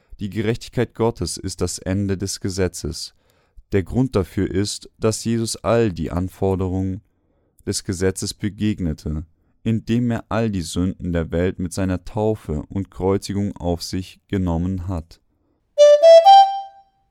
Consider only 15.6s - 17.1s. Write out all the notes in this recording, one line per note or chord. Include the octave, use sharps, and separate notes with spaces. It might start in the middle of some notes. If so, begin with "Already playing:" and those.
D5
E5
G5